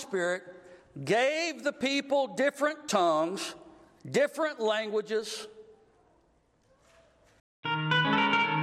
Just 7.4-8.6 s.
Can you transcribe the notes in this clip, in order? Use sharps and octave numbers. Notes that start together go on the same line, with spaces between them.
D#3 A#4
B4
G#3 C#4
A4
A#4
A#4
D#3 A4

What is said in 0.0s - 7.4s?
Spirit, gave the people different tongues, different languages